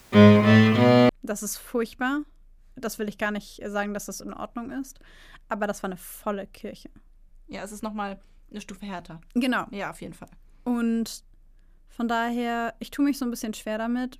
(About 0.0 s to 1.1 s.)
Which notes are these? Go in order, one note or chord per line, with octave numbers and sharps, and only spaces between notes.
G#2 G#3
A2 A3
B2 B3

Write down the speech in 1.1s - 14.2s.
Das ist furchtbar. Das will ich gar nicht sagen, dass das in Ordnung ist. Aber das war eine volle Kirche. Ja, es ist nochmal eine Stufe härter. Genau. Ja, auf jeden Fall. Und von daher, ich tue mich so ein bisschen schwer damit.